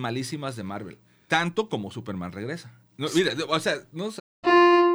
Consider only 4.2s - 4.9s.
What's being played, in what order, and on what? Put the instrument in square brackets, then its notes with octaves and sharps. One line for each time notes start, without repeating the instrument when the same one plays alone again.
[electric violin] F4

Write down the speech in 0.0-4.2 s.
malísimas de Marvel, tanto como Superman regresa. No, mira, o sea, no,